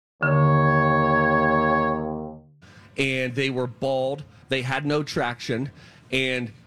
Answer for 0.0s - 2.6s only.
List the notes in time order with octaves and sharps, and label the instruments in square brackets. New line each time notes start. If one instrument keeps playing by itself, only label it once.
[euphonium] D#2 [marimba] D3 [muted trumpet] C#5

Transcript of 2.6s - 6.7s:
and they were bald. They had no traction, and